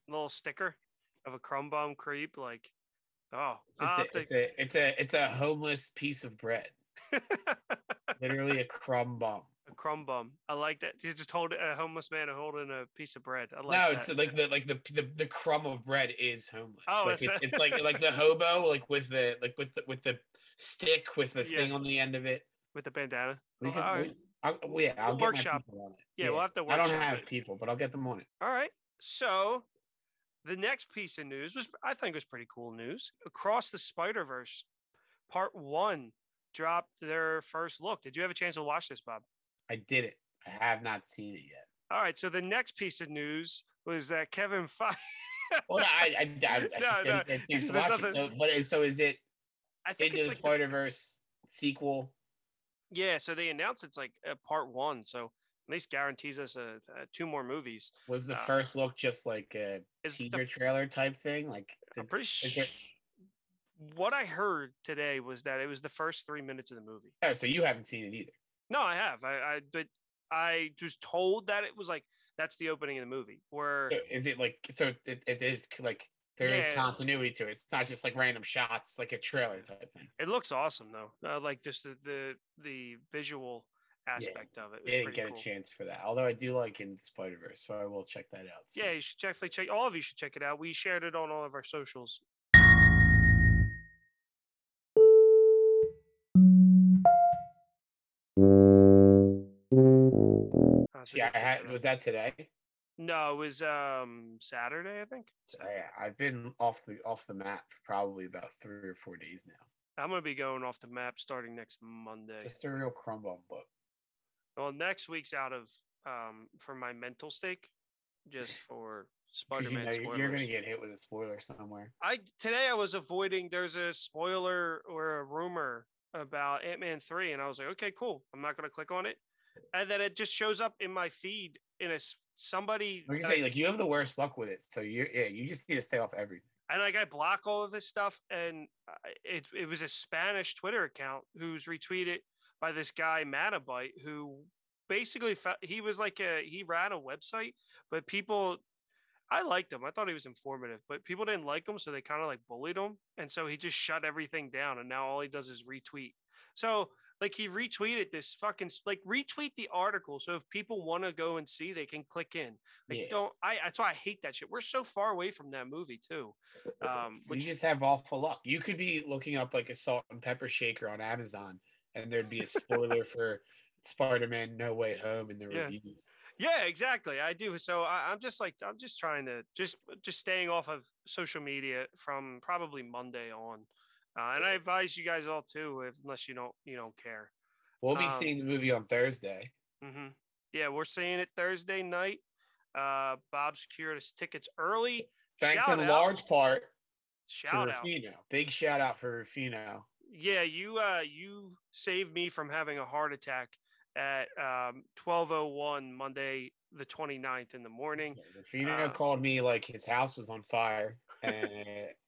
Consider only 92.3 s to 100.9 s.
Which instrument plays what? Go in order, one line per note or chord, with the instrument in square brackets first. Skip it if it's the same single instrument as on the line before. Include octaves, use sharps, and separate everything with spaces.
[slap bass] A1 E2 G#2 [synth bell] A#6
[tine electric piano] A4
F#3
F5
[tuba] G2
C3
G#1
E1